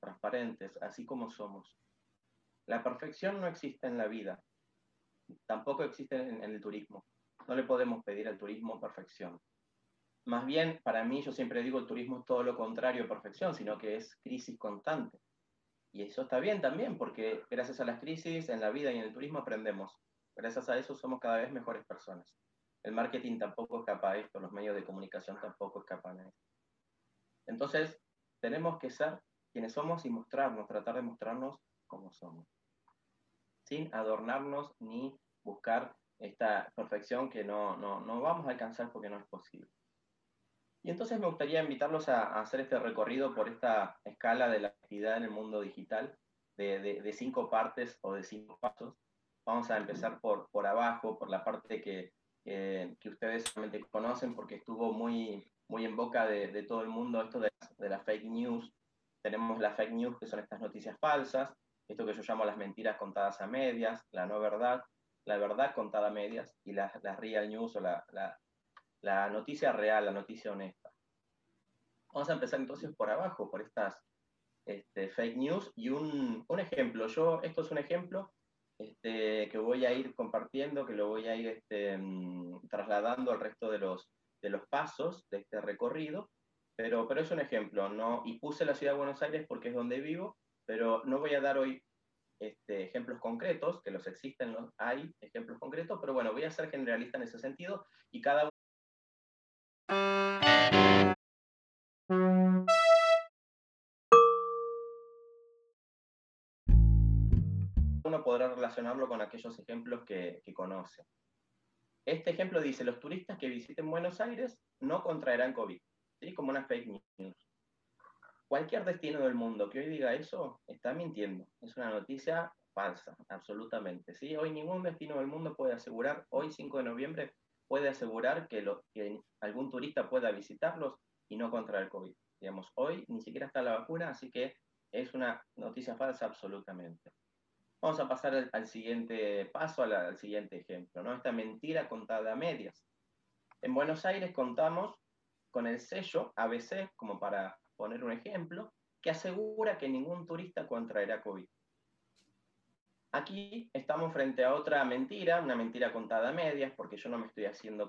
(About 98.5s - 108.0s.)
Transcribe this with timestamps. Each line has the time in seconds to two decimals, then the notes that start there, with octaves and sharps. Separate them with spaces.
99.89 G3
100.43 D4 D#5 F#5
100.72 E2 G2 F#3 F4
102.09 F#3
102.67 E5
104.12 A#4 D6
106.69 A1 C#4
107.32 G2 D#3
107.77 D2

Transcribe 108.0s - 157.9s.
uno podrá relacionarlo con aquellos ejemplos que, que conoce. Este ejemplo dice, los turistas que visiten Buenos Aires no contraerán COVID, ¿sí? como una fake news. Cualquier destino del mundo que hoy diga eso está mintiendo, es una noticia falsa, absolutamente. ¿sí? Hoy ningún destino del mundo puede asegurar, hoy 5 de noviembre, puede asegurar que, algún turista pueda visitarlos y no contra el COVID. Digamos, hoy ni siquiera está la vacuna, así que es una noticia falsa absolutamente. Vamos a pasar al, siguiente paso, al, siguiente ejemplo, ¿no? Esta mentira contada a medias. En Buenos Aires contamos con el sello ABC, como para poner un ejemplo, que asegura que ningún turista contraerá COVID. Aquí estamos frente a otra mentira, una mentira contada a medias, porque yo no me estoy haciendo